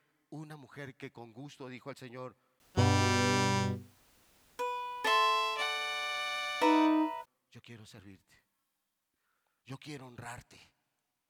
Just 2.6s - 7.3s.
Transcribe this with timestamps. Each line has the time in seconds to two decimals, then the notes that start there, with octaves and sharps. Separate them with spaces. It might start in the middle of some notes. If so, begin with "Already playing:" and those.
2.77 G2 B2 G3 B3
4.59 B4
5.04 A4 E5 C6
5.57 D5 F#5
6.61 D#4 B4 E5 A#5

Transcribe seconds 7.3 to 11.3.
yo quiero servirte, yo quiero honrarte